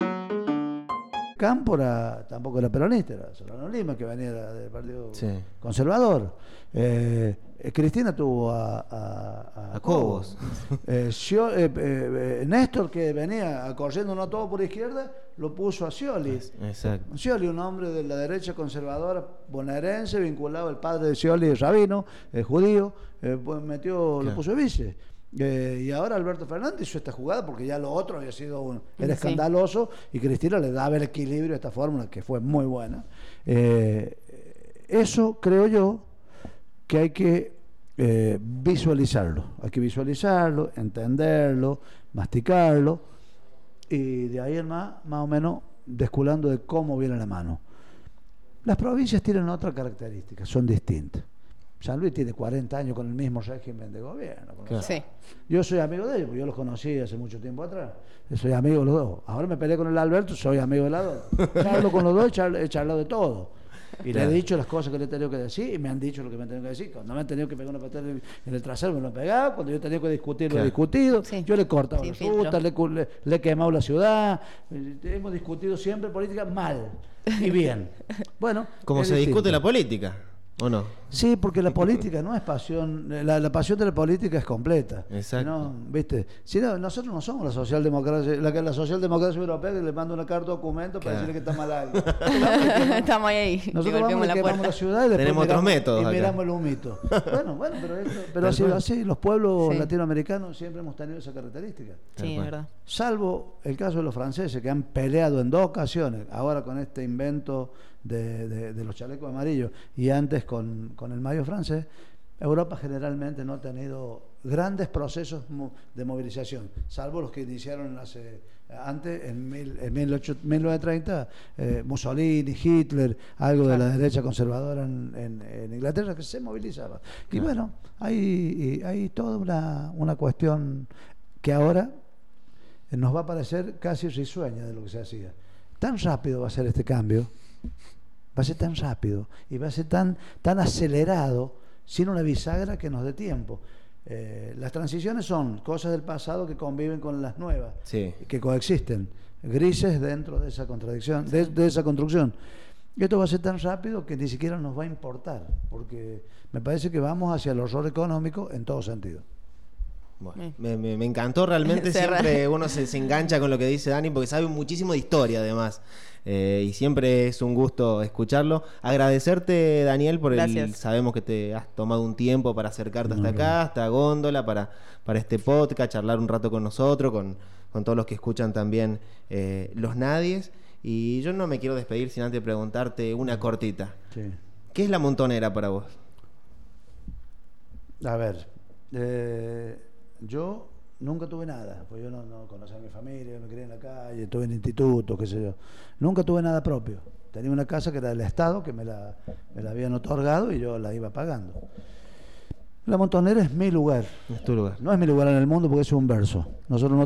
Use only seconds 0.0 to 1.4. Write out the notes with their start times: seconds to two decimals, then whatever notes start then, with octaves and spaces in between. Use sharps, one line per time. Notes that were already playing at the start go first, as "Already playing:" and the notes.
0.01 F#3
0.30 G#3
0.47 D3
0.89 C6
1.13 G#5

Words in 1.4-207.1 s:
Cámpora tampoco era peronista, era Solano Lima, que venía del Partido Sí. Conservador. Eh, eh, Cristina tuvo a, a, A Cobos. Eh, eh, eh, Néstor, que venía corriendo no todo por izquierda, lo puso a Scioli. Exacto. Scioli, un hombre de la derecha conservadora bonaerense, vinculado al padre de Scioli, el rabino, el judío, pues metió, lo puso vice. Eh, y ahora Alberto Fernández hizo esta jugada porque ya lo otro había sido un, era Sí. escandaloso y Cristina le daba el equilibrio a esta fórmula que fue muy buena. Eh, eso creo yo que hay que eh, visualizarlo, hay que visualizarlo, entenderlo, masticarlo y de ahí en más, más o menos desculando de cómo viene la mano. Las provincias tienen otra característica, son distintas. San Luis tiene 40 años con el mismo régimen de gobierno. Claro. Sí. Yo soy amigo de ellos, porque yo los conocí hace mucho tiempo atrás. Soy amigo de los dos. Ahora me peleé con el Alberto, soy amigo de los dos. Charlo con los dos y charlo- he charlado de todo. Y Claro. le he dicho las cosas que le he tenido que decir y me han dicho lo que me han tenido que decir. Cuando me han tenido que pegar una patada en el- trasero, me lo han pegado. Cuando yo he tenido que discutir, lo he discutido. Sí. Yo le he cortado las rutas, le, he cu- le- le he quemado la ciudad. Hemos discutido siempre política mal y bien. Bueno, Como se discute la política, ¿o no? Sí, porque la política no es pasión, la, la pasión de la política es completa. Exacto. No, ¿viste? Si no, nosotros no somos la socialdemocracia, la, que- la socialdemocracia europea que le manda una carta documento para Claro. decirle que está mal algo. Nosotros vamos y le quemamos- Estamos ahí. Nosotros vamos la puerta. la ciudad y después Tenemos otros métodos y acá. miramos el humito. bueno, bueno, pero, esto- pero ha Tal sido cual. así. Los pueblos Sí. latinoamericanos siempre hemos tenido esa característica. Sí, es verdad. Salvo el caso de los franceses que han peleado en dos ocasiones, ahora con este invento de, de- de los chalecos amarillos y antes con, con el mayo francés, Europa generalmente no ha tenido grandes procesos de movilización, salvo los que iniciaron hace, antes, en, mil- en 18 1930, eh, Mussolini, Hitler, algo de la derecha conservadora en, en- en Inglaterra que se movilizaba. Y Claro. bueno, hay, hay toda una, una cuestión que ahora eh, nos va a parecer casi risueña de lo que se hacía. Tan rápido va a ser este cambio, va a ser tan rápido y va a ser tan, tan acelerado, sin una bisagra que nos dé tiempo. Eh, las transiciones son cosas del pasado que conviven con las nuevas, Sí. que coexisten, grises dentro de esa contradicción, de, de esa construcción. Y esto va a ser tan rápido que ni siquiera nos va a importar, porque me parece que vamos hacia el horror económico en todo sentido. Bueno, me, me- me encantó realmente, siempre uno se, se engancha con lo que dice Dani porque sabe muchísimo de historia además. Eh, y siempre es un gusto escucharlo. Agradecerte, Daniel, por el... Sabemos que te has tomado un tiempo para acercarte hasta acá, hasta Góndola, para, para este podcast, charlar un rato con nosotros, con, con todos los que escuchan también eh, Los Nadies. Y yo no me quiero despedir sin antes preguntarte una cortita. Sí. ¿Qué es la montonera para vos? A ver, eh, yo nunca tuve nada, pues yo no, no conocía a mi familia, me crié en la calle, estuve en instituto, qué sé yo. Nunca tuve nada propio. Tenía una casa que era del Estado, que me la, me la habían otorgado y yo la iba pagando. La montonera es mi lugar. Es tu lugar. No es mi lugar en el mundo porque es un verso. Nosotros no